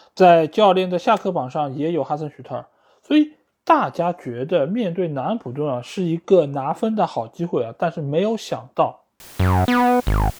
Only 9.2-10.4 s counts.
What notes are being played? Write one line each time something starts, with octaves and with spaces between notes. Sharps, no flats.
F#2
B3
G#1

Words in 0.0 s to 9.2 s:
在教练的下课榜上也有哈森许特尔，所以大家觉得面对南安普顿啊是一个拿分的好机会啊，但是没有想到